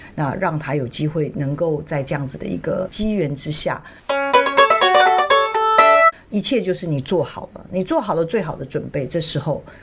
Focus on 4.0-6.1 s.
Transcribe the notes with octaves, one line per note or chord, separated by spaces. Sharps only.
C#4
C#4 B4
C#5
A4 C#5
E5
F#4 C#5
D5
F#5
A4 E5
D5
A4 C#5
A4
D4 E5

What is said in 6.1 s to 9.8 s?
一切就是你做好了，你做好了最好的准备，这时候